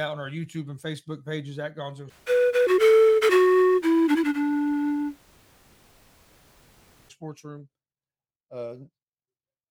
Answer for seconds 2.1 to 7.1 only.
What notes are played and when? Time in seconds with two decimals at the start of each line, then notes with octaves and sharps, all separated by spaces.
2.27 B4
2.53 B4
2.68 F#4
2.80 A4
3.22 A4
3.31 F#4
3.83 E4
4.09 D4
4.16 E4
4.24 D4
4.35 D4